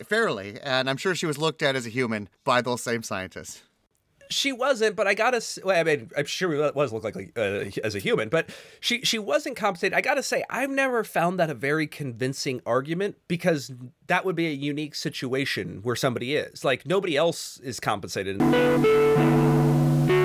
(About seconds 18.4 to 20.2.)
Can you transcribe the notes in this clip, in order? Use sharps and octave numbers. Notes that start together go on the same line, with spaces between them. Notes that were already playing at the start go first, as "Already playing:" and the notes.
Already playing: D3 B3 E4
B4
A4
D3 B3 E4
D3 F#4